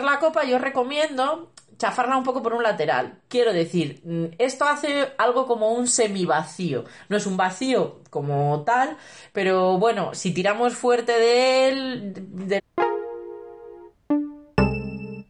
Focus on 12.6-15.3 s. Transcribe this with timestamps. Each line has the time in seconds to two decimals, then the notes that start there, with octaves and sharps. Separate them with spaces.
12.78 F4 G#4 A#4
14.10 D4
14.58 C2 C3 G3 G#3 A4 E7